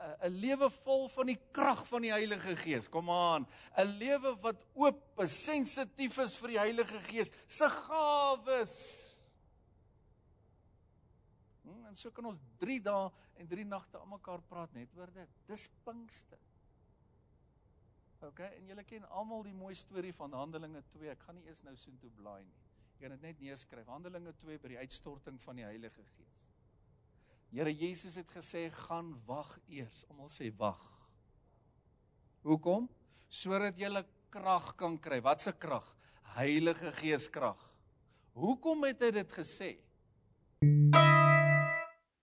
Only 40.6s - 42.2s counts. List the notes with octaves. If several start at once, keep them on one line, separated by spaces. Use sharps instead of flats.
D3
E4 D#5 E5